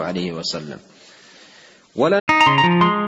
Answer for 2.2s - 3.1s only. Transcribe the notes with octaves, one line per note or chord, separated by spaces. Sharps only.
D#4
A#5
C#3 C6
A#5
F3
G#3 C6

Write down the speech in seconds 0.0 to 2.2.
عليه وسلم. ولا